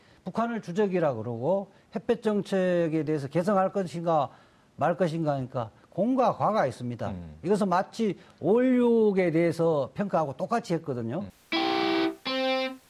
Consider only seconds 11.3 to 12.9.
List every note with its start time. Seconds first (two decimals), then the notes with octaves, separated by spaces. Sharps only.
11.53 E4 G4
12.27 C4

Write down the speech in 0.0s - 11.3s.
북한을 주적이라 그러고 햇볕 정책에 대해서 개성할 것인가 말 것인가 하니까 공과 과가 있습니다. 음. 이것은 마치 5.16에 대해서 평가하고 똑같이 했거든요.